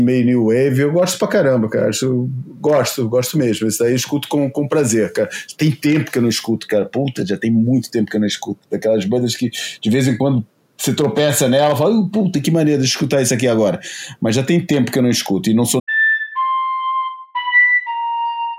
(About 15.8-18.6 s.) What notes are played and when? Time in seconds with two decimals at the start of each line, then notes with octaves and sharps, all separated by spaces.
15.88 A6
16.35 C6
17.35 B5
17.52 B6
17.86 A#5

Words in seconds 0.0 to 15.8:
meio new wave. Eu gosto pra caramba, cara. Acho, gosto, gosto mesmo. Isso aí eu escuto com, com prazer, cara. Tem tempo que eu não escuto, cara. Puta, já tem muito tempo que eu não escuto. Daquelas bandas que de vez em quando você tropeça nela, fala, puta, que maneira de escutar isso aqui agora. Mas já tem tempo que eu não escuto e não sou